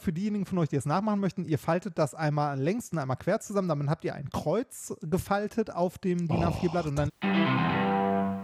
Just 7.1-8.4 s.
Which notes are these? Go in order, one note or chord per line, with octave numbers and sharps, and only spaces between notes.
G2
E3
C3
E2
G2